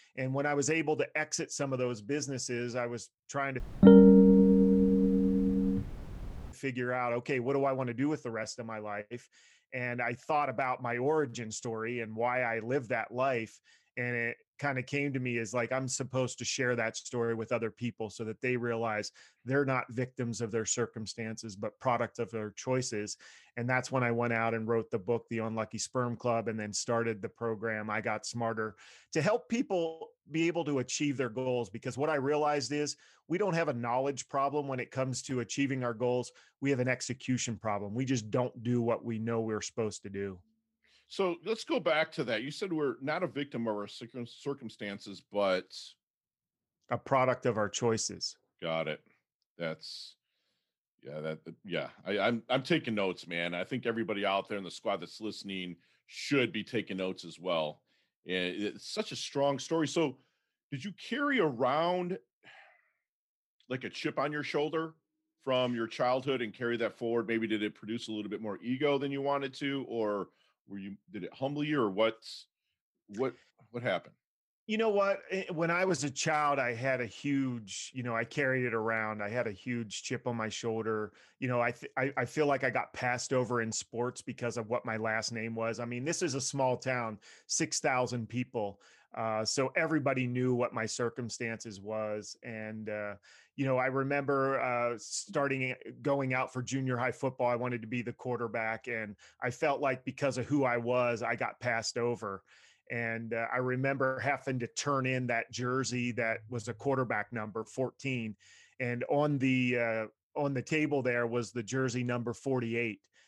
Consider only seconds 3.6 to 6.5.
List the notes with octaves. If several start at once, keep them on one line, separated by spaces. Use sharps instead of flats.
G3 C#4 A#4